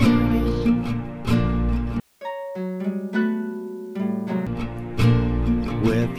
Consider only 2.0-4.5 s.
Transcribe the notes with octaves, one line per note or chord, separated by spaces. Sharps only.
C#5 A#5
F#3
G3 G#3
A3 B3 F#4 A4 B4 F#6
A2 G3
C3 F#3 G#3 A#3 C4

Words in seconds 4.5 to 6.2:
with